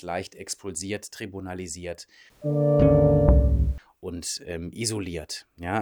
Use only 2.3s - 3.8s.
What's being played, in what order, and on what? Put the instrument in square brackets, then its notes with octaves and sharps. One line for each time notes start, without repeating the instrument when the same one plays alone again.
[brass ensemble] D3 A#3 D5
[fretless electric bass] G#1 D#2 C#4
[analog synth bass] C2